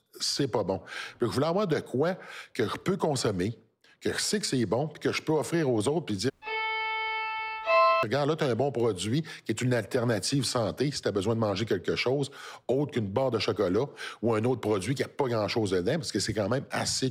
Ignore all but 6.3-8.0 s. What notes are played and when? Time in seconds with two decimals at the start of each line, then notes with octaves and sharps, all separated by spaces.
6.44 A4
7.64 E5 C6